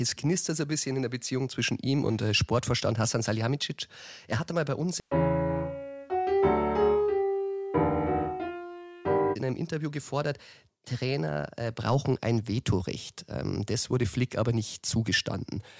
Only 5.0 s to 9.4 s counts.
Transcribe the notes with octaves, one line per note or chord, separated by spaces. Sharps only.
E2 C#3 E3 C#4
F#4
G4
D2 D3 F#3 A4
G#4
G4
F1 D#2 D3
F#4
F4
G#1 G2 D3 G4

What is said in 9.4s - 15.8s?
in einem Interview gefordert, Trainer äh, brauchen ein Vetorecht. Ähm, das wurde Flick aber nicht zugestanden.